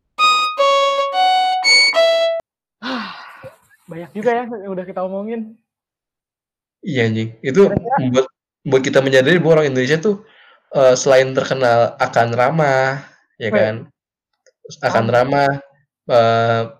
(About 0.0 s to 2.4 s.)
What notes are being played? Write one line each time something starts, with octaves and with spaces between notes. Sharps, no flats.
D#6
C#5
F#5
C#7
E5